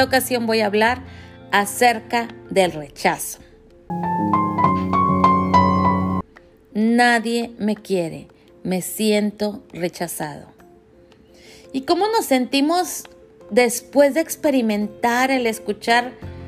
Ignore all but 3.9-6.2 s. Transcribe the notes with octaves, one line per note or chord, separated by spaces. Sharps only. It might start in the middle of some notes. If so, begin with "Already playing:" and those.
Already playing: G#2 F3 G#5
A5
G#2
C6
B5
F#2 C6
C#6
F#2
C6
F#2 B5
B5